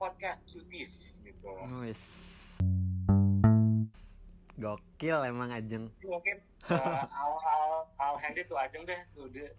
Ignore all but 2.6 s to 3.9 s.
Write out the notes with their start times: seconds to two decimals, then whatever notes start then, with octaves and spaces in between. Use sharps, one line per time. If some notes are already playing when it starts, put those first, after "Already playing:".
Already playing: F#2
3.09 G2
3.44 A2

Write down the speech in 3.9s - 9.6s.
Gokil emang Ajeng. Jadi mungkin uh, I'll, I'll, I'll hand it to Ajeng deh to de-